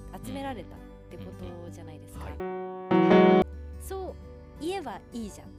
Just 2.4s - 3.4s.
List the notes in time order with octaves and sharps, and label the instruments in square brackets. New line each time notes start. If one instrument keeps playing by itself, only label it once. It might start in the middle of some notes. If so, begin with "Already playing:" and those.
Already playing: [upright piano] F#3
E3 F#3
F#3 G#3